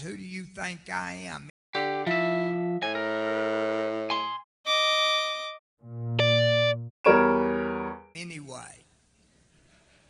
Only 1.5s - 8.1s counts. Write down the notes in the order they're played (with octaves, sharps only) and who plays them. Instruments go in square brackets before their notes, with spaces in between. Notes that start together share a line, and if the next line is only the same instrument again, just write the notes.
[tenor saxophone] D3 [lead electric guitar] G4
[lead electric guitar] F3 E5 [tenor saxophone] E4
[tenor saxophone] A2 [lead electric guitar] G#5
[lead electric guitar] A#4
G#5 C6
[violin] D#5 D6
[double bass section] A#2
[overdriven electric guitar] D5
[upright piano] E2 G3 A#4 C#5 D7 E7